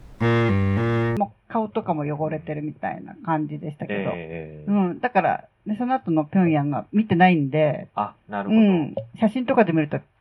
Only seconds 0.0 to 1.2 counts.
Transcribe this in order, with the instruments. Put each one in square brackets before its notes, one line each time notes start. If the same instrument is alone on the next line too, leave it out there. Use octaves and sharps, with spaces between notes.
[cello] A#2
G2
A#2